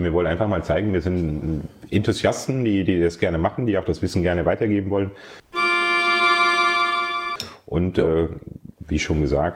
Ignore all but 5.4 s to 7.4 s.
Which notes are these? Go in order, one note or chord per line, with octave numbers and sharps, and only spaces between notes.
F4 D6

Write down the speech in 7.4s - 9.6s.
Und ja. äh, wie schon gesagt.